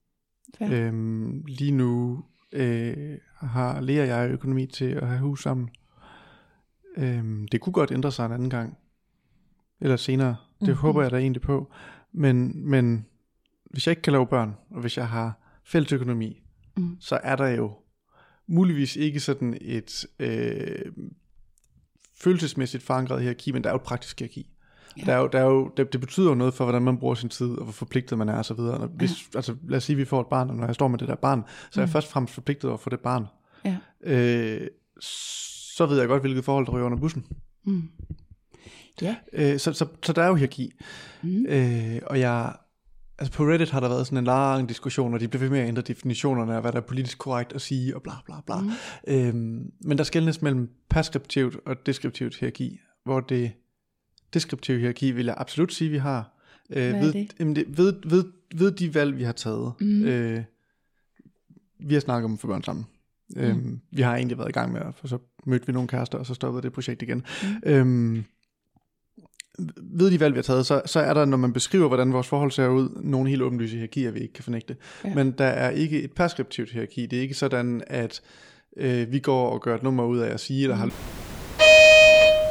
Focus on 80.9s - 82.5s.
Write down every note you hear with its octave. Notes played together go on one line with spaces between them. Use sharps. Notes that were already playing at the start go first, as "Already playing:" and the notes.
D#5